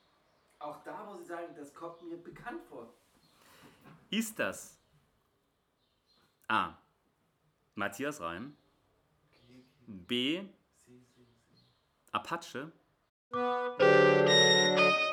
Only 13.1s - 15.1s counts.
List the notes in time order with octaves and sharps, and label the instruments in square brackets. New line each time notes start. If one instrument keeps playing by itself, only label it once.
[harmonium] B3 B4 [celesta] D6
[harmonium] D3 F#3 D4 [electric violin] G4 [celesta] G#4 B4 C5
[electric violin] A#6
D#5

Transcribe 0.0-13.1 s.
Auch da muss ich sagen, das kommt mir bekannt vor. Ist das A. Matthias Reim, B. Apache,